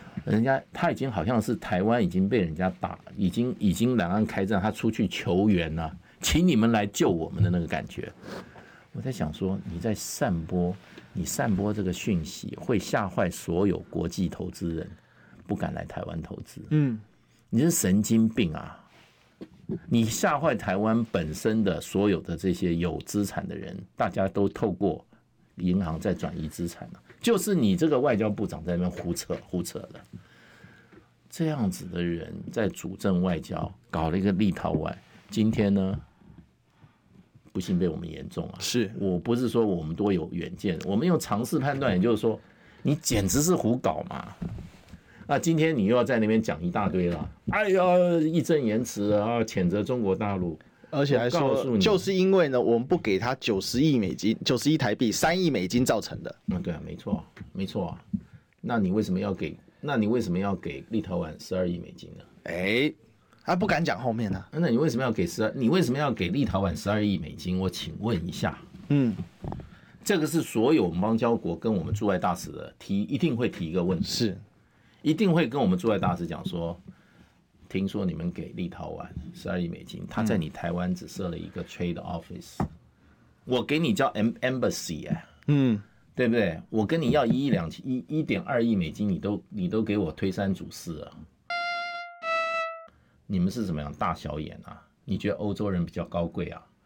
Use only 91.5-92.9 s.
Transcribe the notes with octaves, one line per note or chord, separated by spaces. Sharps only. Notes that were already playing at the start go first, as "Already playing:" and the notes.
Already playing: F5
E5